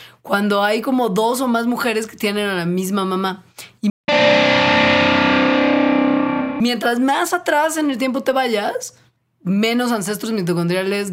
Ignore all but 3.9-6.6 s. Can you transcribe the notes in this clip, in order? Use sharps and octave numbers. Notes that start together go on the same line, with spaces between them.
C4 D4